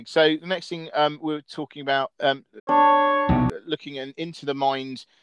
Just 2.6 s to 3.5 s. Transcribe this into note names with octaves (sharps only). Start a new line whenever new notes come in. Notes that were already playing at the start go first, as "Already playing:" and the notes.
D4 C#5
B1 C3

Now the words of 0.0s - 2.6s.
So the next thing um, we were talking about um,